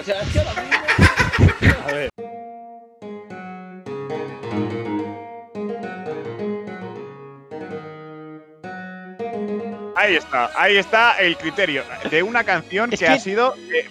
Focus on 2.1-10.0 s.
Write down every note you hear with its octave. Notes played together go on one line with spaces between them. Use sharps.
A#3
G#3
F#3
C#3
D#3
C#3
C#3
A#2
G#2
A#2
A#2
G#2
A#3
G#3
A#3
F#3
D#3
C#3
A#2
G#3
F#3
A#2
C#3
D#3
F#3
D#3
F#3
A#3
G#3
G#3
A#3
G#3